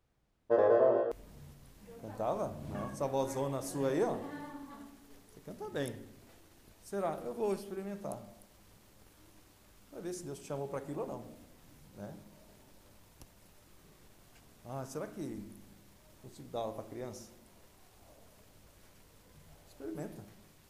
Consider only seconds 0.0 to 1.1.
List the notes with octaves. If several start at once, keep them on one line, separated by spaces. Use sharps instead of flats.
A#2
G#2
A#2
C3
A#2